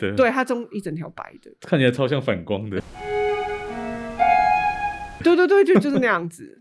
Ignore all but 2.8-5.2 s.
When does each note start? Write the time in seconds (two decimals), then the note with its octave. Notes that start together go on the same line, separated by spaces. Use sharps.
2.97 G#4 F#5
3.67 A#3 E5
4.19 F5 F#5 G#5